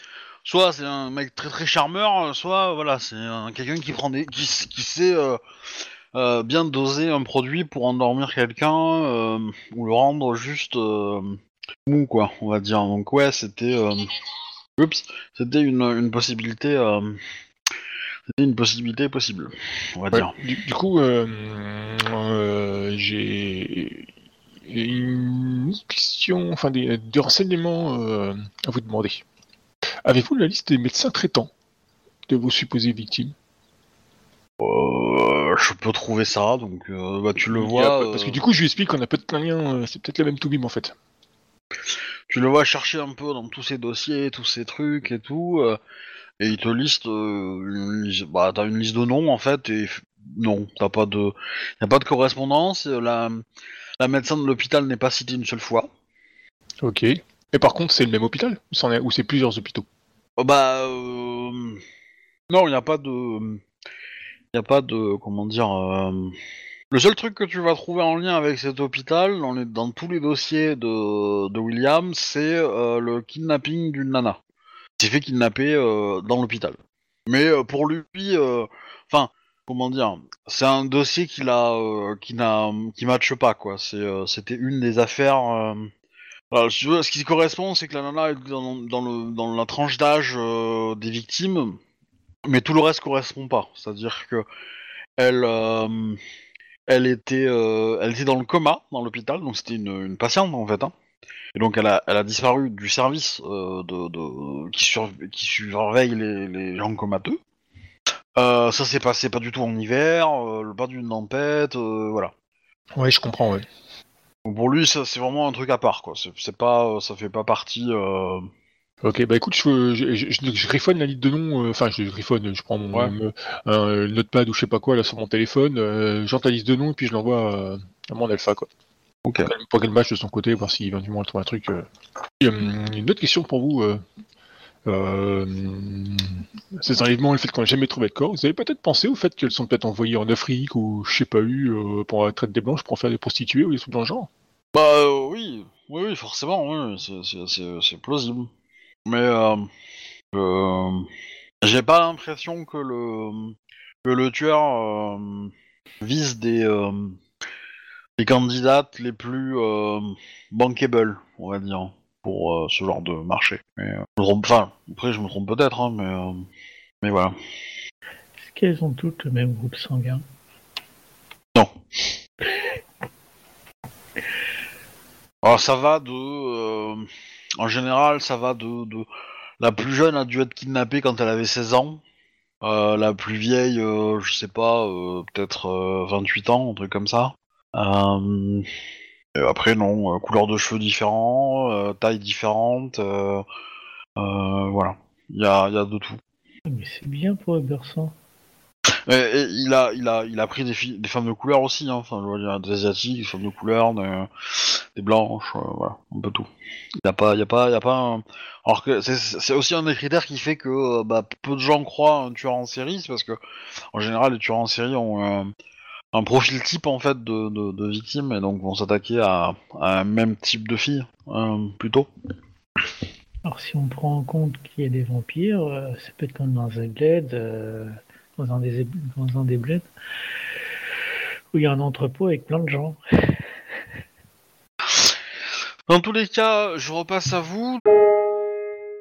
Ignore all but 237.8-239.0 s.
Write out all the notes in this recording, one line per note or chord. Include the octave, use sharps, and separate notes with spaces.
G#4 D#5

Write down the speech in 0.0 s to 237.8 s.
soit c'est un mec très très charmeur, soit voilà, c'est un- quelqu'un qui prend des, qui, qui sait euh, bien doser un produit pour endormir quelqu'un euh, ou le rendre juste euh, mou quoi, on va dire. Donc ouais, c'était, oups, c'était une, une possibilité, c'était une possibilité possible, on va Ouais, dire. du, du coup, j'ai une question, enfin des, des renseignements euh, à vous demander. Avez-vous la liste des médecins traitants de vos supposées victimes? Euh, je peux trouver ça, donc euh, bah, tu le vois. Parce euh, que du coup, je lui explique qu'on a peut-être un lien, euh, c'est peut-être la même Toubib en fait. tu le vois chercher un peu dans tous ces dossiers, tous ces trucs et tout, euh, et il te liste, euh, une liste- bah t'as une liste de noms en fait, et non, t'as pas de, y a pas de correspondance. euh, La, la médecin de l'hôpital n'est pas citée une seule fois. Ok. Et par contre, c'est le même hôpital ou c'est plusieurs hôpitaux? Oh, bah euh, non, il y a pas de, y a pas de, comment dire. euh, Le seul truc que tu vas trouver en lien avec cet hôpital, dans, tous les dossiers de, William, c'est euh, le kidnapping d'une nana. Il s'est fait kidnapper euh, dans l'hôpital. Mais pour lui, enfin, comment dire, c'est un dossier qu'il a, euh, qui n'a, qui matche pas quoi. C'était une des affaires. ce qui correspond, c'est que la nana est dans, la tranche d'âge des victimes, mais tout le reste correspond pas. C'est-à-dire que elle, euh, elle était, euh, elle était dans le coma dans l'hôpital, donc c'était une, une patiente en fait. Hein. Et donc elle a, elle a disparu du service euh, de, de- qui, sur- qui surveille les, les gens comateux. Ça s'est passé pas du tout en hiver, pas d'une tempête, voilà. Ouais, je comprends, ouais. Donc pour lui, ça c'est vraiment un truc à part, quoi. C'est pas, ça fait pas partie. Euh... Ok, bah écoute, je, je, je, je- je griffonne la liste de noms, euh, enfin je griffonne, je prends mon Ouais. mon- un notepad ou je sais pas quoi là sur mon téléphone, euh, j'entends la liste de noms et puis je l'envoie euh, à mon alpha quoi. Ok. Pour qu'elle- match de son côté, voir si éventuellement elle trouve un truc. euh. Et, euh, une autre question pour vous. Euh, euh, ces enlèvements, le fait qu'on n'a jamais trouvé de corps, vous avez peut-être pensé au fait qu'elles sont peut-être envoyées en Afrique ou je sais pas eu euh, pour la traite des blanches pour en faire des prostituées ou des trucs dans le genre? Bah euh, oui, oui, oui, forcément, oui, c'est plausible. Mais euh, euh, j'ai pas l'impression que le que le tueur euh, vise des les candidates les plus bankable, on va dire, pour ce genre de marché. Mais, je me trompe, enfin, après je me trompe peut-être, hein, mais mais voilà. Est-ce qu'elles ont toutes le même groupe sanguin? Non. Alors ça va de... euh, en général, ça va de, de... La plus jeune a dû être kidnappée quand elle avait 16 ans. Euh, la plus vieille, euh, je sais pas, euh, peut-être euh, 28 ans, un truc comme ça. Et après, non, couleur de cheveux différents, euh, taille différente, voilà. Il y a, y a de tout. Ah, Mais c'est bien pour Eberson. Et, et il a, il a, il a pris des, filles, des femmes de couleur aussi. Hein. Enfin, je veux dire, des asiatiques, des femmes de couleur, des, des blanches, euh, voilà, un peu tout. Il y a pas, il y a pas, il y a pas. Un... Alors que c'est- aussi un des critères qui fait que euh, bah, peu de gens croient un tueur en série, c'est parce que en général, les tueurs en série ont euh, un profil type en fait de, de, de victime et donc vont s'attaquer à, à un même type de fille euh, plutôt. Alors si on prend en compte qu'il y a des vampires, euh, ça peut être comme dans un bled, euh, dans, un des, dans un des bleds, où il y a un entrepôt avec plein de gens. Dans tous les cas, je repasse à vous.